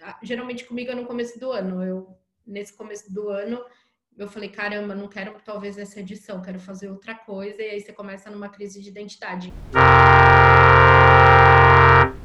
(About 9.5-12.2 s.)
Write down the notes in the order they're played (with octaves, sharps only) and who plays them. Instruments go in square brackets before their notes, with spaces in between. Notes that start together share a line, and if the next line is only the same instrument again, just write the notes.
[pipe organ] F2 C3 A#4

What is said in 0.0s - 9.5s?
Geralmente comigo é no começo do ano. Eu, nesse começo do ano, eu falei, caramba, não quero talvez essa edição, quero fazer outra coisa, e aí você começa numa crise de identidade.